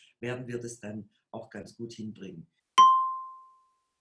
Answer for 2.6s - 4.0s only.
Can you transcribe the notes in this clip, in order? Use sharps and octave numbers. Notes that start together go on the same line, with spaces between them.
C6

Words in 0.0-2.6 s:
werden wir das dann auch ganz gut hinbringen.